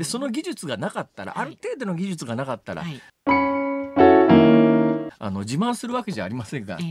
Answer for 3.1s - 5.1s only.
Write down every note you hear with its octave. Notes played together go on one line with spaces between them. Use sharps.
C#4 B5 C#7
C#4 E4 F#4 A4 C#5
D#3 A#3 C#4 E4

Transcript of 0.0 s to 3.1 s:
でその技術がなかったら、はい。ある程度の技術がなかったら、はい。